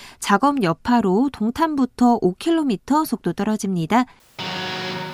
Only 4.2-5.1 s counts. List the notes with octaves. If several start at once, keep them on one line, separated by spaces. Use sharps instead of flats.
D#2 F#3